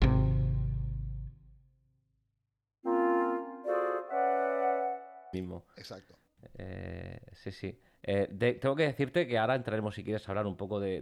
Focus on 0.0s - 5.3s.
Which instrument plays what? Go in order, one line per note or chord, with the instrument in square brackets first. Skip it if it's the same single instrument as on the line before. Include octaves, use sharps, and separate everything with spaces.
[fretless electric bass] G#1 C3
[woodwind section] A#3 C4 C#4 F4
F4 F#4 G#4 A4 C5 D5
C#4 B4 D5 E5 F#5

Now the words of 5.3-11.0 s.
mismo. Exacto. Eh, sí, sí. Eh, de- tengo que decirte que ahora entraremos, si quieres, a hablar un poco de,